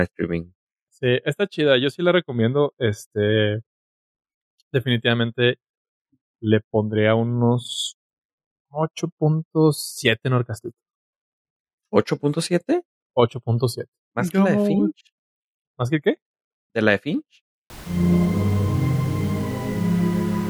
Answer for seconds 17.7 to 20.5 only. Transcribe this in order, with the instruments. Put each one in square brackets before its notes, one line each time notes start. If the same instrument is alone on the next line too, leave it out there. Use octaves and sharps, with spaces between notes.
[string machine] F2 D3 F3 G#3 C6
G2 D#3 G#3 B3
F2 C3 D#3 C6
G2 D#3 G#3
B2 G#3 C4 B5
G#2 F3 G#3